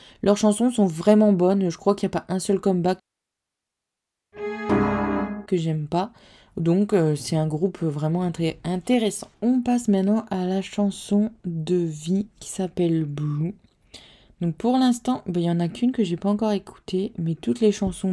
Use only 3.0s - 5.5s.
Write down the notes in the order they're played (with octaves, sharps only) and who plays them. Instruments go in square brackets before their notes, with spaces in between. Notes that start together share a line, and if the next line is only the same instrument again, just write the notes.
[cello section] A3 G#4
[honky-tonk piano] C2 G2 [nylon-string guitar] G#3